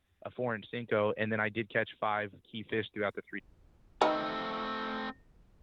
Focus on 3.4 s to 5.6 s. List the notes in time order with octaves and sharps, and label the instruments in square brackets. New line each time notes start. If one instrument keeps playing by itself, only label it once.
[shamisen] D#3 B4 [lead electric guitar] A3 C4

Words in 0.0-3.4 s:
a four inch Senko, and then I did catch five key fish throughout the three